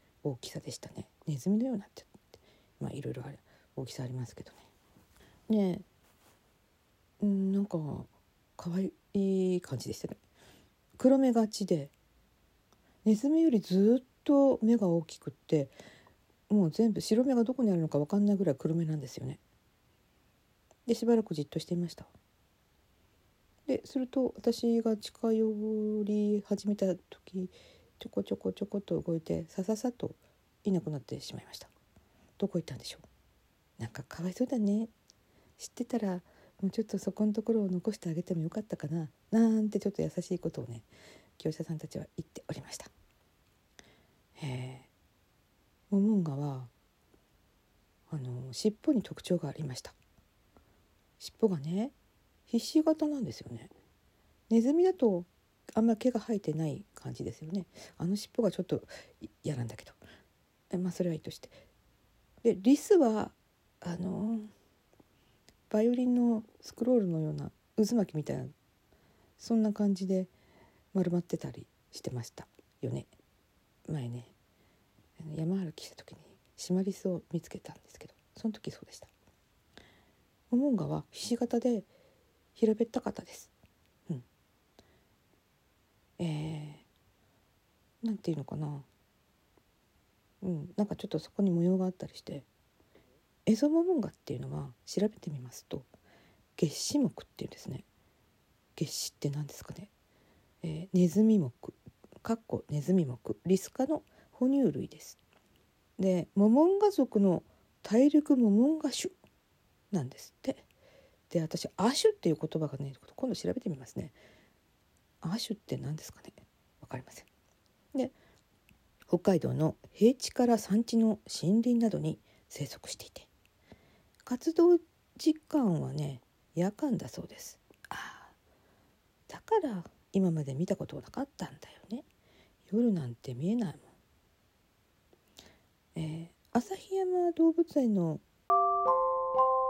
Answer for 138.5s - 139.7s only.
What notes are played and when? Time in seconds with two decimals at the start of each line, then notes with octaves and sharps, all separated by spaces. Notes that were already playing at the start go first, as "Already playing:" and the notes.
Already playing: G4 F5 D6
138.86 C5 A5 C6
139.35 C5 G5 C6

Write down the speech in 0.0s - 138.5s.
大きさでしたね。ネズミのようなってまあいろいろある大きさありますけどね。ねえ。んなんか可愛い。いい感じでしたね黒目がちでネズミよりずっと目が大きくってもう全部白目がどこにあるのか分かんないぐらい黒目なんですよね。でしばらくじっとしていました。ですると私が近寄り始めた時ちょこちょこちょこと動いてさささといなくなってしまいました。どこ行ったんでしょうなんかかわいそうだね知ってたらもうちょっとそこのところを残してあげてもよかったかな。なんてちょっと優しいことをね業者さんたちは言っておりました。え。モモンガはあの尻尾に特徴がありました。尻尾がねひし形なんですよね。ネズミだとあんま毛が生えてない感じですよね。あの尻尾がちょっと嫌なんだけど。えまあそれはいいとして。でリスはあのバイオリンのスクロールのような渦巻きみたいなそんな感じで丸まってたりしてましたよね。前ね山歩きした時にシマリスを見つけたんですけどその時そうでした。モモンガはひし形で平べったかったです。うん。えー、なんていうのかな。うんなんかちょっとそこに模様があったりしてエゾモモンガっていうのは調べてみますと月子目っていうんですね月子って何ですかねえー、ネズミ目かっこネズミ目リス科の哺乳類です。でモモンガ族の大陸モモンガ種なんですって。で私亜種っていう言葉がね今度調べてみますね。亜種って何ですかねわかりません。で北海道の平地から山地の森林などに生息していて活動時間はね夜間だそうです。あだから今まで見たことなかったんだよね。夜なんて見えないもん、えー、旭山動物園の